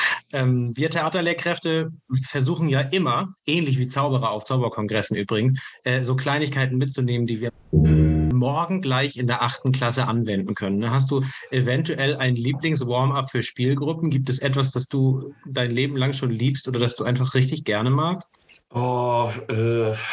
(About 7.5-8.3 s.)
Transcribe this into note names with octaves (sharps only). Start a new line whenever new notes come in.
D#2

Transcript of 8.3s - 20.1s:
morgen gleich in der achten Klasse anwenden können. Ne? Hast du eventuell ein Lieblings-Warm-up für Spielgruppen? Gibt es etwas, das du dein Leben lang schon liebst oder das du einfach richtig gerne magst? Oh, äh,